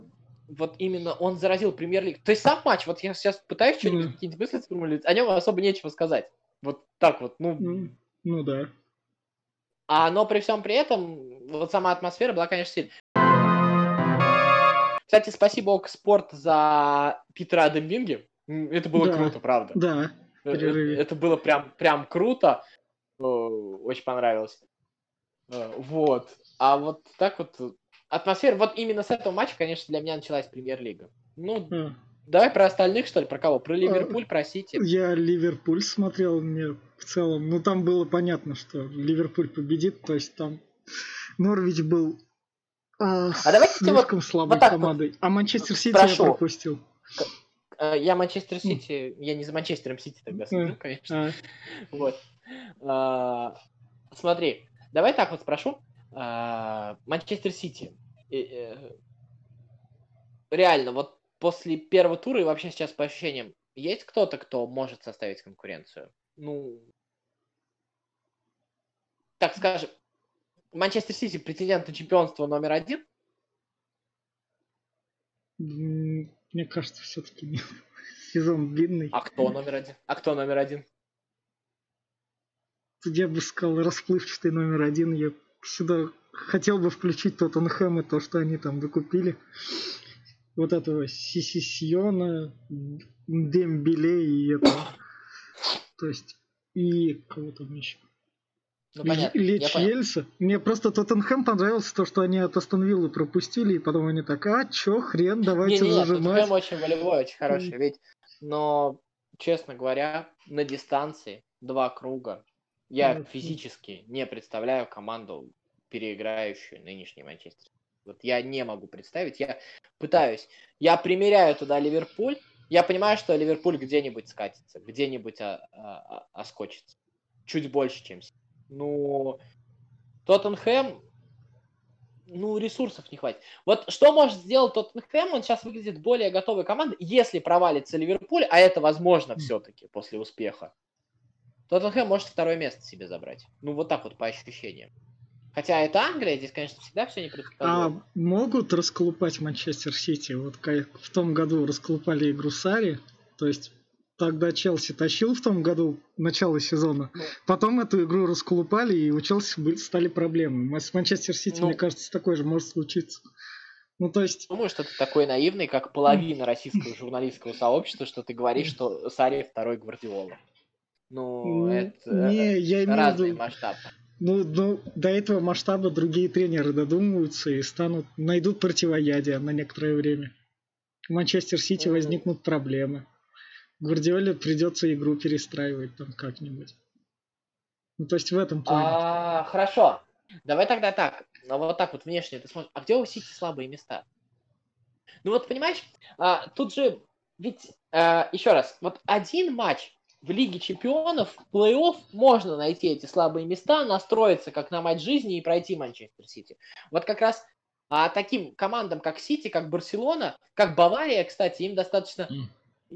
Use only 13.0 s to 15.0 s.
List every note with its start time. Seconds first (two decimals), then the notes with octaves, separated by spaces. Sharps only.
13.16 C3 F3 A3 B4 C5
13.34 F3 D#5
13.98 C3 E3
14.20 C#5 D5 F5 C#6 D#6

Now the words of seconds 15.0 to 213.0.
Кстати, спасибо Ок Спорт за Питера Дембинги. Это было Да. круто, правда. Да, Э, перерыве. Это было прям, прям круто. Э, Очень понравилось. Э, Вот. А вот так вот э, атмосфера, вот именно с этого матча, конечно, для меня началась премьер-лига. Ну, А, давай про остальных, что ли, про кого? Про Ливерпуль, про Сити. Я Ливерпуль смотрел, мне в целом, ну там было понятно, что Ливерпуль победит, то есть там Норвич был а, А давайте вот- слишком слабой вот так вот командой, а Манчестер Сити спрошу. я пропустил. Э, Я Манчестер Сити, я не за Манчестером Сити тогда Э, конечно. А, Вот. А, Смотри, давай так вот спрошу. А, Манчестер Сити. э, Реально, вот после первого тура и вообще сейчас по ощущениям, есть кто-то, кто может составить конкуренцию? Ну, так скажем, Манчестер Сити претендент на чемпионство номер один? мне кажется, все-таки. Сезон длинный. А кто номер один? А кто номер один? Я бы сказал, расплывчатый номер один. Я сюда хотел бы включить Тоттенхэм и то, что они там докупили. Вот этого Сисисиона, Дембеле и это. То есть, и кого там еще? Ну, понятно. Понял. Ельса. Мне просто Тоттенхэм понравился то, что они от Астон Виллы пропустили, и потом они так, а чё, хрен, давайте Не-не, зажимать. Тоттенхэм очень волевой, очень хороший. Ведь, но, честно говоря, на дистанции два круга я физически не представляю команду, переиграющую нынешний Манчестер. Вот я не могу представить. Я пытаюсь. Я примеряю туда Ливерпуль. Я понимаю, что Ливерпуль где-нибудь скатится, где-нибудь а- а- а- оскочится. Чуть больше, чем. Ну, Тоттенхэм, ну, ресурсов не хватит. Вот что может сделать Тоттенхэм? Он сейчас выглядит более готовой командой, если провалится Ливерпуль, а это возможно все-таки после успеха. Тоттенхэм может второе место себе забрать. Ну, вот так вот по ощущениям. Хотя это Англия, здесь, конечно, всегда все непредсказуемо. А могут расколупать Манчестер Сити? Вот как в том году расколупали игру Сари, то есть тогда Челси тащил в том году начало сезона, Ну. потом эту игру расколупали и у Челси были, стали проблемы. С Манчестер Сити, Ну. мне кажется, такое же может случиться. Ну, то есть, Думаю, что ты такой наивный, как половина российского журналистского сообщества, что ты говоришь, что Сари второй Гвардиола. Ну, это не, я имею в разный виду, масштаб. Ну, ну, до этого масштаба другие тренеры додумываются и станут, найдут противоядие на некоторое время. В Манчестер Сити Ну. возникнут проблемы. Гвардиоле придется игру перестраивать там как-нибудь. Ну, то есть в этом плане. А, хорошо. Давай тогда так. Ну, вот так вот внешне ты смотришь. А где у Сити слабые места? Ну вот понимаешь, а, тут же ведь а, еще раз, вот один матч в Лиге Чемпионов, в плей-офф можно найти эти слабые места, настроиться как на матч жизни и пройти Манчестер Сити. Вот как раз а, таким командам, как Сити, как Барселона, как Бавария, кстати, им достаточно